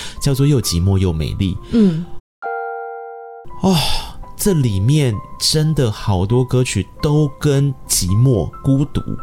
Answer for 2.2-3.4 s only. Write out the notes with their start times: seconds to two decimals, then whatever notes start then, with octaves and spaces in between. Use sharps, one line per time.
2.42 A#4 F5 G5 F6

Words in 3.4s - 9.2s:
哦，这里面真的好多歌曲都跟寂寞、孤独、